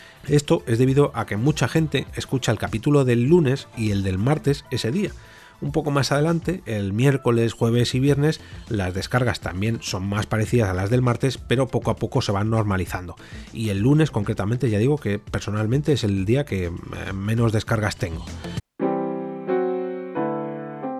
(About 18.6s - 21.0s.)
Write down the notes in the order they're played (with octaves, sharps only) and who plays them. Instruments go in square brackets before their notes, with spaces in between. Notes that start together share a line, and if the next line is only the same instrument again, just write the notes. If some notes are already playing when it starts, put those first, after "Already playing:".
[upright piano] E3 G3 C4 G4
F#3 C4 F#4
D3 A3 E4 B4
C4 G4